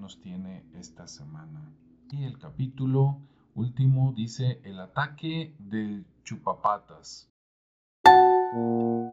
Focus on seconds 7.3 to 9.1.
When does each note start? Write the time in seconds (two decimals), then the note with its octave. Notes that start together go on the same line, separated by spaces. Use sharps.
8.06 F#4 F#5 A5
8.54 A#2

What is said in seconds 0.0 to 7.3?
nos tiene esta semana. Y el capítulo último dice el ataque del chupapatas,